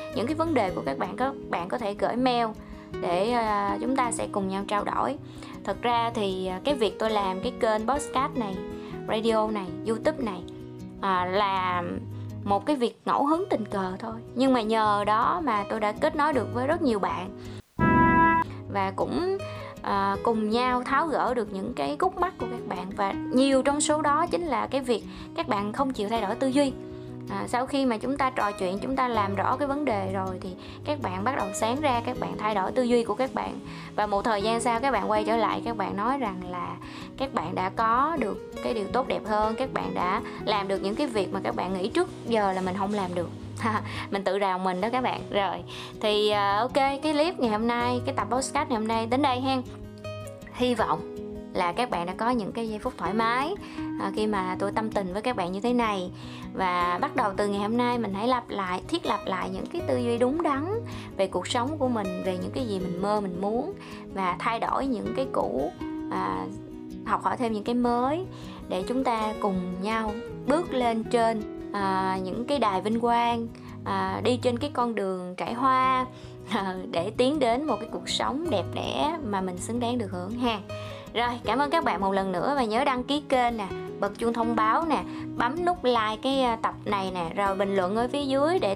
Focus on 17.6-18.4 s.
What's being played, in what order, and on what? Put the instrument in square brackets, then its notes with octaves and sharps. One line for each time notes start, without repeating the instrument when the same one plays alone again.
[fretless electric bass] F#1 C#2 B2 [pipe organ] E4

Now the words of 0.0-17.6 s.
những cái vấn đề của các bạn các bạn có thể gửi mail để ờ, chúng ta sẽ cùng nhau trao đổi. Thật ra thì ờ, cái việc tôi làm cái kênh podcast này radio này youtube này ờ, là một cái việc ngẫu hứng tình cờ thôi. Nhưng mà nhờ đó mà tôi đã kết nối được với rất nhiều bạn